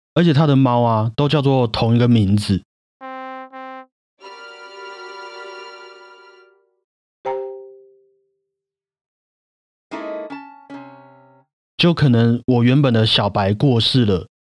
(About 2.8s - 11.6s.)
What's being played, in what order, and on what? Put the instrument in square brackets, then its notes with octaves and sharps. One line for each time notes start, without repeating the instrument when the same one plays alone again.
[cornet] C4
C4
[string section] F#4 G4 A#4 D5 B5 F6
[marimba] G4 C5 G5 A#5
[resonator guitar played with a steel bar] G#3 A#3 C#4 D#4 E4 A4
C#4 A5
C3 C#4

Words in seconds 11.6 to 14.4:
就可能我原本的小白过世了，